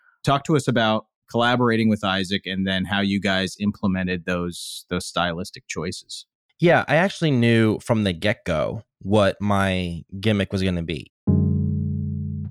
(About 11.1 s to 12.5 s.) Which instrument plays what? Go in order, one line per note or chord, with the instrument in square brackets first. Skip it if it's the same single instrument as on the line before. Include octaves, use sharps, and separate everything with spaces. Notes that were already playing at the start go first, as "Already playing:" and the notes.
[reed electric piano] F#2 D3 G#3